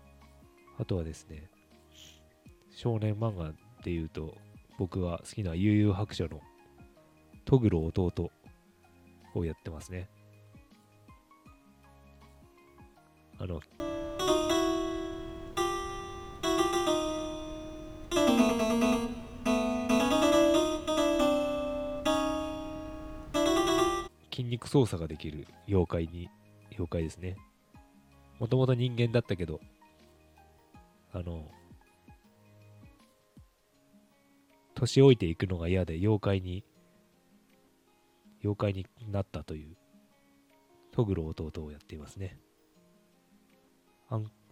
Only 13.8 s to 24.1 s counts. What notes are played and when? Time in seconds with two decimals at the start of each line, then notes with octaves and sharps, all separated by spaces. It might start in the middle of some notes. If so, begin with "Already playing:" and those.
Already playing: D4 E4
14.20 F#4
14.28 D#4 F4
14.50 E4 F#4
15.57 F4 G4
16.44 E4 F#4
16.58 F4 G4
16.73 F4 G4
16.87 D#4 F4
18.12 F4
18.16 D4 E4
18.27 A#3 C4
18.38 A3 B3
18.49 A#3
18.59 A3
18.70 A#3
18.82 A3 B3
18.93 A#3
19.46 A3 B3
19.89 A3 B3
20.00 B3 C#4
20.11 C#4 D#4
20.22 D4 E4
20.32 D4 E4
20.54 D#4 F4
20.88 D#4
20.97 D4 E4
21.19 C4 D4
22.06 C#4 D#4
23.34 D4 E4
23.46 E4 F#4
23.56 F4 G4
23.67 E4 F#4
23.78 F4 G4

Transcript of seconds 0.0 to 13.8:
あとはですね、少年漫画で言うと、僕が好きな悠々白書のトグロ弟をやってますね。あの、